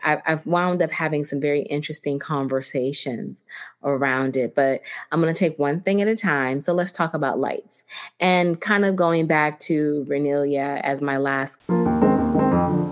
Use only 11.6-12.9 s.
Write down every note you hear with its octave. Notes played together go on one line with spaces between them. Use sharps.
F3 A#3 F4
D#2
D#3 G#3 C4
D#2
D#3 G#3 C4
F2
D3 F3